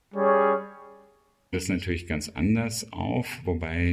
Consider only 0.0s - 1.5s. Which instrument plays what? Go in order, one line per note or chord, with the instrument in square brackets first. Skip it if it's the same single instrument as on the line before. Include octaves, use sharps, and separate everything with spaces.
[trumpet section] G3 C#4 G#4 C#5